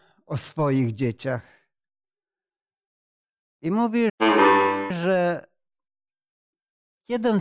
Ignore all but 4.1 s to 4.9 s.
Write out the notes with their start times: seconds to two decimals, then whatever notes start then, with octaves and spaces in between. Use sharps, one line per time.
4.21 A2
4.29 G#2
4.37 G2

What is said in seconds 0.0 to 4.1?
o swoich dzieciach. I mówi,